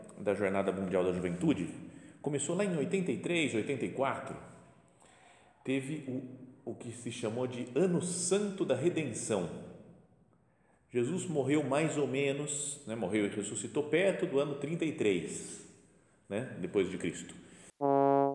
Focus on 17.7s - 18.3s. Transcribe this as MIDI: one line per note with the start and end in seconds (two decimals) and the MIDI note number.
17.82 18.31 49